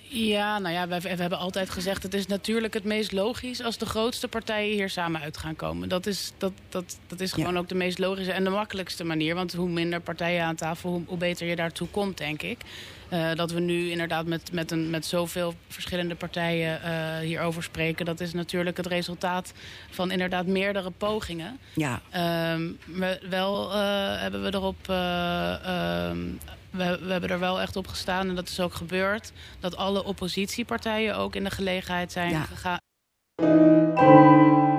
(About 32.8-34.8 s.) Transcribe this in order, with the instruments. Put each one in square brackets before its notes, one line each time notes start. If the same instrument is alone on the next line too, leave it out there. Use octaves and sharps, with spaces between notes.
[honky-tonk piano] E3 D#4
[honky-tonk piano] D3 C5 E7 [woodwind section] D#4 G5 B5